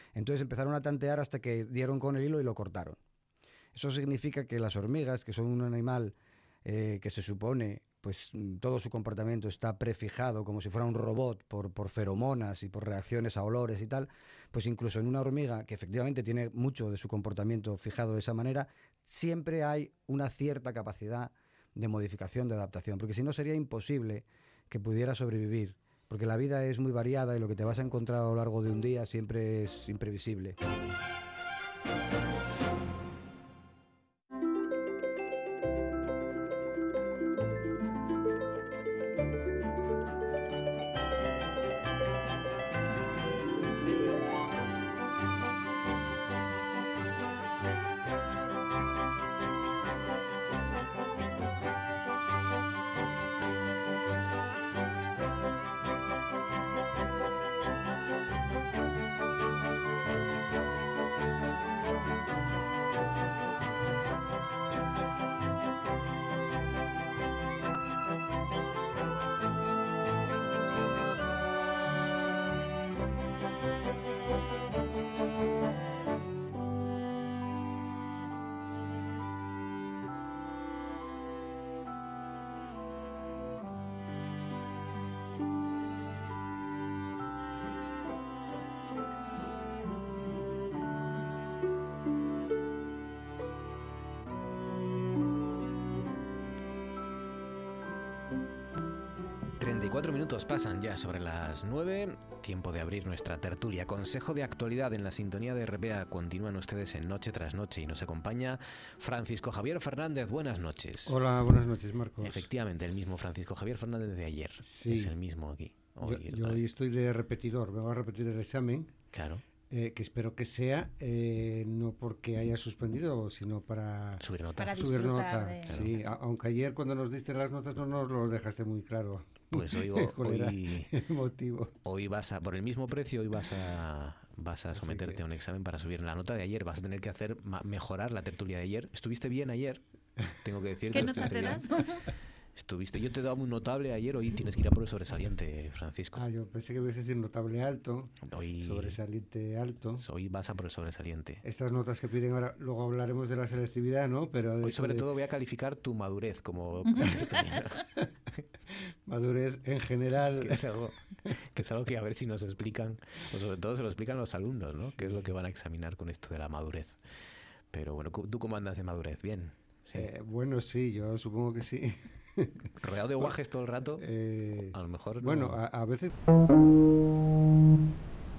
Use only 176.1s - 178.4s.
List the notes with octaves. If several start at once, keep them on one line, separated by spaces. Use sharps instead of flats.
E3
C#3
D#3